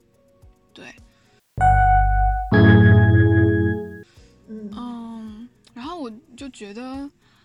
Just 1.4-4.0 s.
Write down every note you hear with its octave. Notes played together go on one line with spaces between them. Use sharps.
G1 F#5
F#2 A2 E4 G#4 G#6